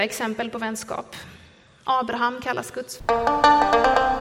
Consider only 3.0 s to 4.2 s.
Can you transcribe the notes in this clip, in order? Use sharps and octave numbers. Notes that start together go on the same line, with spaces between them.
A#3
D4
D4
G3
A#3
C4
C4